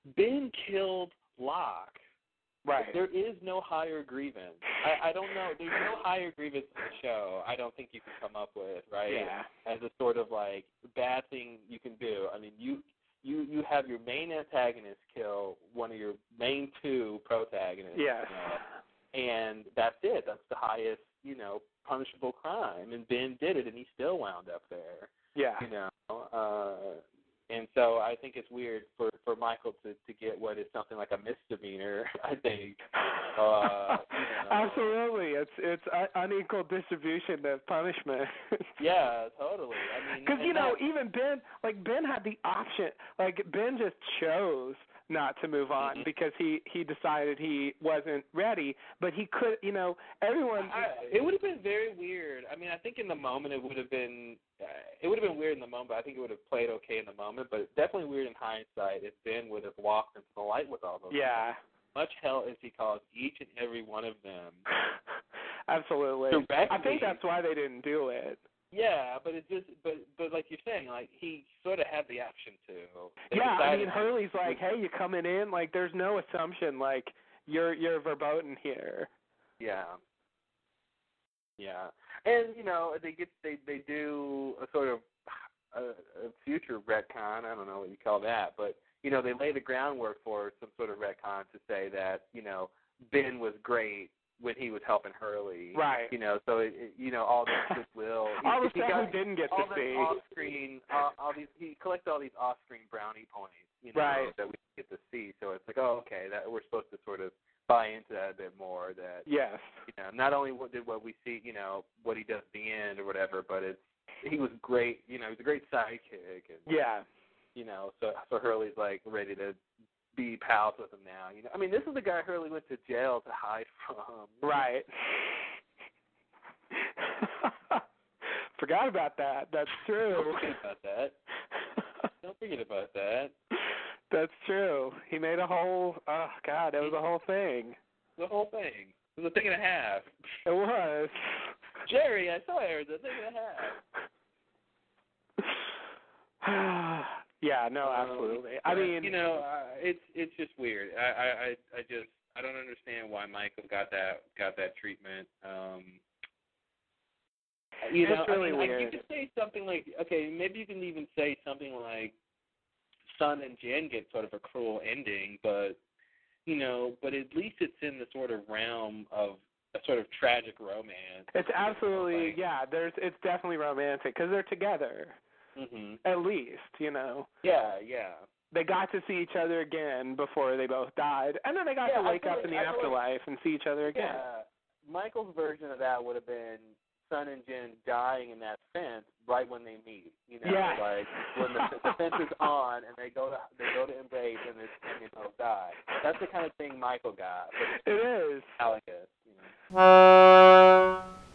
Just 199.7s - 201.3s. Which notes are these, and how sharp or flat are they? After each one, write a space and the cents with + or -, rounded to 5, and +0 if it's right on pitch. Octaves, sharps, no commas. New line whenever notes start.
F#3 +10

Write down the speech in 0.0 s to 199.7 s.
Ben killed Locke. Right. There is no higher grievance. I, I don't know. There's no higher grievance in the show. I don't think you can come up with right Yeah. as a sort of like bad thing you can do. I mean, you you you have your main antagonist kill one of your main two protagonists. Yes. you know, and that's it. That's the highest you know punishable crime. And Ben did it, and he still wound up there Yeah. you know. Uh, and so I think it's weird for for Michael to to get what is something like a misdemeanor. I think. Uh, you know. Absolutely. It's it's un- unequal distribution of punishment. Yeah, totally. I mean, Because you know, even Ben, like Ben had the option. Like Ben just chose not to move on Mhm. because he he decided he wasn't ready. But he could, you know, everyone. I, it would have been very weird. I mean, I think in the moment it would have been uh, it would have been weird in the moment. But I think it would have played okay in the moment. But it's definitely weird in hindsight if Ben would have walked into the light with all those. yeah. Much hell as he caused each and every one of them. Absolutely. Directly. I think that's why they didn't do it. Yeah, but it just but but like you're saying, like he sort of had the option to. They yeah, I mean Hurley's like, hey, you coming in? Like, there's no assumption like you're you're verboten here. Yeah. Yeah, and you know they get they they do a sort of a, a future retcon. I don't know what you call that, but you know they lay the groundwork for some sort of retcon to say that you know Ben was great when he was helping Hurley. Right. You know, so it, it, you know all this goodwill. All the he stuff got, we didn't get all to see. off-screen, all, all these he collects all these off-screen brownie points. You know, Right. that we get to see. So it's like, oh, okay, that we're supposed to sort of buy into that a bit more. That Yes. you know, not only what did what we see, you know, what he does at the end or whatever, but it's he was great. You know, he was a great sidekick, and Yeah. you know, so so Hurley's like ready to be pals with him now. You know, I mean, this is the guy Hurley went to jail to hide from. Right. Forgot about that. That's true. Don't forget about that. Don't forget about that. That's true. He made a whole. Oh God, that was a whole thing. The whole thing. It was a thing and a half. It was. Jerry, I saw it. Was a thing and a half. yeah. No. Um, Absolutely. I mean, you know, uh, it's it's just weird. I, I I just I don't understand why Michael got that got that treatment. Um you know, really I mean, like, you could say something like, okay, maybe you can even say something like, Sun and Jin get sort of a cruel ending, but you know, but at least it's in the sort of realm of a sort of tragic romance. it's absolutely Like, yeah. There's it's definitely romantic because they're together hmm at least. You know. Yeah, yeah. They got to see each other again before they both died, and then they got Yeah, to wake up like- in the I feel like- afterlife and see each other again. Yeah. Michael's version of that would have been Sun and Jin dying in that fence right when they meet. You know, Yeah. like when the, the fence is on and they go to they go to embrace and, it's, and they both die. That's the kind of thing Michael got. It is. you know.